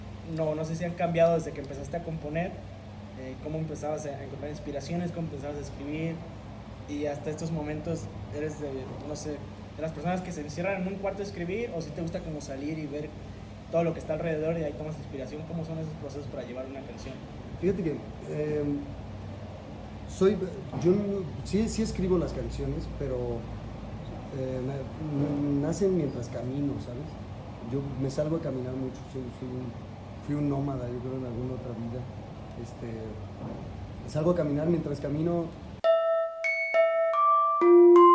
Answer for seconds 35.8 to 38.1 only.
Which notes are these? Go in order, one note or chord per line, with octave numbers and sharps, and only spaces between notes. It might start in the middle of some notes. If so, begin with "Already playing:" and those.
E5
C#7
E5
D6
F4
C6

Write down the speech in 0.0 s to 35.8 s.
no, no sé si han cambiado desde que empezaste a componer, eh, cómo empezabas a encontrar inspiraciones, cómo empezabas a escribir y hasta estos momentos eres de, no sé, de las personas que se encierran en un cuarto a escribir o si te gusta como salir y ver todo lo que está alrededor y ahí tomas inspiración, ¿cómo son esos procesos para llevar una canción? Fíjate que soy, yo sí, escribo las canciones, pero eh, nacen mientras camino, ¿sabes? Yo me salgo a caminar mucho, fui un nómada, yo creo, en alguna otra vida. Este, salgo a caminar mientras camino,